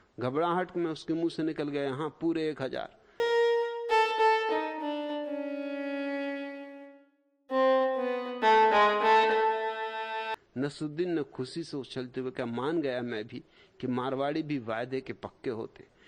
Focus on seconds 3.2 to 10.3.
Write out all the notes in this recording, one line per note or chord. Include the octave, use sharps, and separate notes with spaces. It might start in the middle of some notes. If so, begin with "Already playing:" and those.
Already playing: A#4
A4
A4
D#4
D4
C#4
C4
B3
A3
G#3
A3
A3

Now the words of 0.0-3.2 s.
घबराहट में उसके मुँह से निकल गया हाँ पूरे एक हज़ार।